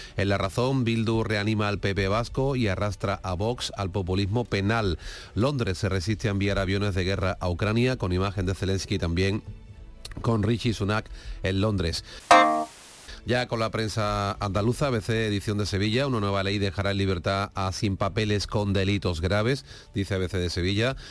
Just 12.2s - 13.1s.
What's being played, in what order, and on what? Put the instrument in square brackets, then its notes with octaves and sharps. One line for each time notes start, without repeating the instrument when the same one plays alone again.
[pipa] D#3 A#3 C4